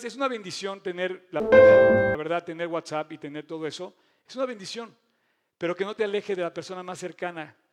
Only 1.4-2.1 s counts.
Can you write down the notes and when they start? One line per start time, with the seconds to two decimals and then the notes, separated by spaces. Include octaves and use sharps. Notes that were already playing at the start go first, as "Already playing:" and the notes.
Already playing: A3
1.52 A2 C5
1.70 G3
1.89 A2